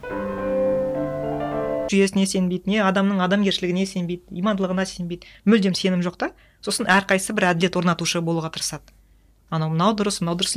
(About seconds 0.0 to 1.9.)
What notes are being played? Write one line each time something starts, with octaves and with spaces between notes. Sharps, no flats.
B4
G2 C5
C5
C4
C5
D3
D3 C5 E5
A3 F5
G5
D5 F5
A3 C5 E5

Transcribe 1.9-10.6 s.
жүйесіне сенбейді не адамның адамгершілігіне сенбейді имандылығына сенбейді. Мүлдем сенім жоқ та. Сосын әрқайсысы бір әділет орнатушы болуға тырысады. Анау мынау дұрыс мынау дұрыс